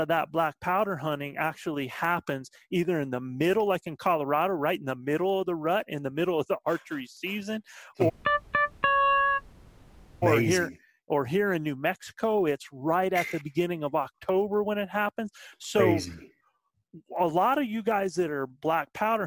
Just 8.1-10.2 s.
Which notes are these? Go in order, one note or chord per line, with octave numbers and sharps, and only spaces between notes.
D5
D5
C#5